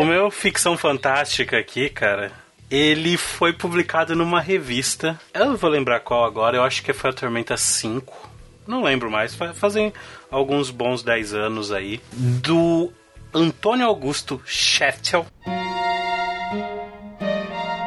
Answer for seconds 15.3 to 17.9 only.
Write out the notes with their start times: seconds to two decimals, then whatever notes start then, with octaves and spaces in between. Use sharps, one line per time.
15.46 F#3 F4 F5 A#5
16.51 G#3
17.20 F3 G3 A3 D5 D#5
17.53 F5 A#5